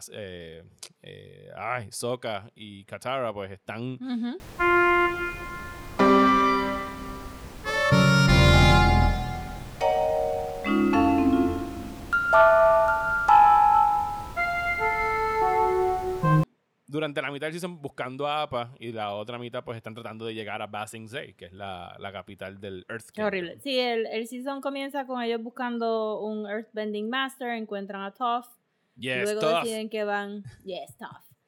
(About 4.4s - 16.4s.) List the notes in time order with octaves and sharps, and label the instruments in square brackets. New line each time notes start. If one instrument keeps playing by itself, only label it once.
[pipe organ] F4
[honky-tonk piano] G3 C4 [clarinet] D6
[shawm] A4 [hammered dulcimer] C#5 D5
[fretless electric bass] C#3 F#3 [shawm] A#4
[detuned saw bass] E1 [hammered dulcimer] G3 C4 [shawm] F4
[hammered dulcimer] G3 G#3 F#5
[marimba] A#4 C#5 D#5 F#5 G5 A#5
G#3 C#4 D#4 F4
F2 C#4 E4 A4 F5 G5
C4
F4
[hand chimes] F6
E5 A5 D6 F#6
F6
G#5 A5 B5 E6
[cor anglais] F5 [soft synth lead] C7
[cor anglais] A4
[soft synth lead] F#4
[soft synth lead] D#3 [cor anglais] C5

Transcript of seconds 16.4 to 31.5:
Durante la mitad del season buscando a Appa y la otra mitad pues están tratando de llegar a Ba Sing Se, que es la, la capital del Earth Kingdom. horrible. Sí, el, el season comienza con ellos buscando un Earthbending Master, encuentran a Toph, Yes, luego tough. deciden que van, yes, Toph.